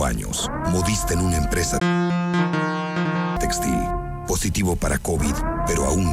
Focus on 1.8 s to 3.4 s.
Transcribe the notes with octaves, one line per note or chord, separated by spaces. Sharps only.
F3
F3
F3
D#3
D#3
F3
D#3
F3